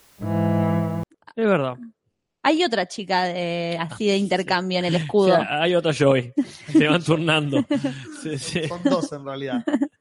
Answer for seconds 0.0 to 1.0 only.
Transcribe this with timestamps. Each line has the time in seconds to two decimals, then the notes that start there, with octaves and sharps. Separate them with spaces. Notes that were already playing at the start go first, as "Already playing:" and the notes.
0.21 G#2 E3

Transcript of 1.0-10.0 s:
Es verdad. Hay otra chica de, así de intercambio en el O escudo. sea, hay otra Joy. Se van turnando. Sí, sí. son dos en realidad.